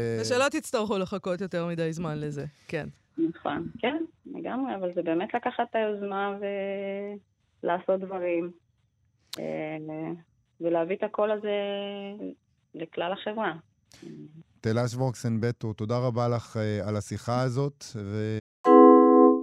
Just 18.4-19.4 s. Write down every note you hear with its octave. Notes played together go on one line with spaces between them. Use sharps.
C4 E4 G#4 B4 F#5 C6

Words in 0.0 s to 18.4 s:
ושלא תצטרכו לחכות יותר מדי זמן לזה, כן. נכון, כן, לגמרי, אבל זה באמת לקחת את היוזמה ולעשות דברים, ולהביא את הקול הזה לכלל החברה. תלה שוורקסן בטו, תודה רבה לך אה, על השיחה הזאת,